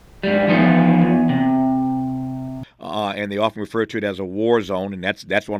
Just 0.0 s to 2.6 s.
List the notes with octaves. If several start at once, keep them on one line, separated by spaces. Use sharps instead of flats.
G#2 G3
E3 F3 B3 D#4 F4
E2
C3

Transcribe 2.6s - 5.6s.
uh, and they often refer to it as a war zone, and that's that's one